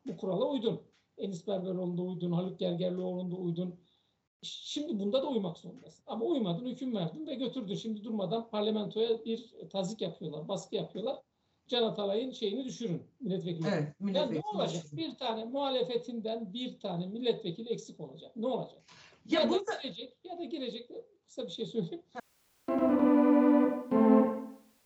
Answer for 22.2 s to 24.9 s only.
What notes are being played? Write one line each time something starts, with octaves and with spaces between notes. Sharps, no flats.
C4 E4
C4 E4
B3 D4
B3 D4
A3 C4